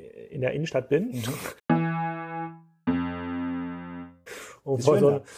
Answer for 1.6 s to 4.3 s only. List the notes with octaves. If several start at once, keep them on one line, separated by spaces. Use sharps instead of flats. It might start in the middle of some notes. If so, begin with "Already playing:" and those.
E3
F2